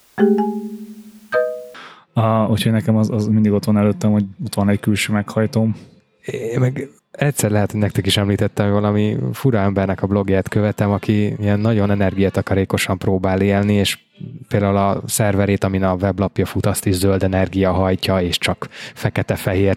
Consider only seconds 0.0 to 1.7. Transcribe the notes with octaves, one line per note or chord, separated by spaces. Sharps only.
G#3 A3 G4 G#4
G#5
B4 D#5 D#6 G6